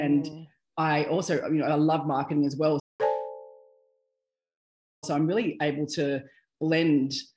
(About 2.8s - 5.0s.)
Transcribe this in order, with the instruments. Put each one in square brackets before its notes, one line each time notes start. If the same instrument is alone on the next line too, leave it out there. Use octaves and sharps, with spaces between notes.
[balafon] A4 C5 D5 G#5 A5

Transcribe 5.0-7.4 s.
So I'm really able to blend